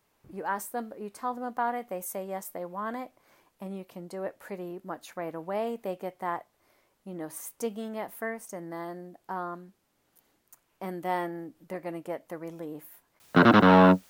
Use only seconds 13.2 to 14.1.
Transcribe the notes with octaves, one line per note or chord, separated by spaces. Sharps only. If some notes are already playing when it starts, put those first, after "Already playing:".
F2
A#2
G#2
F#2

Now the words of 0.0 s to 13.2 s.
you ask them, you tell them about it, they say yes, they want it, and you can do it pretty much right away. They get that, you know, stinging at first, and then, um, and then they're going to get the relief.